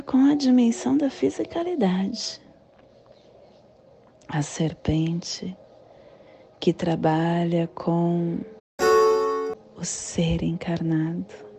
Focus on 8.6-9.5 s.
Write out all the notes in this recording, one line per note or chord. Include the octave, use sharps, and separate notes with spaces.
C#4 F#4 A4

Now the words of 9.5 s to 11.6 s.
o ser encarnado,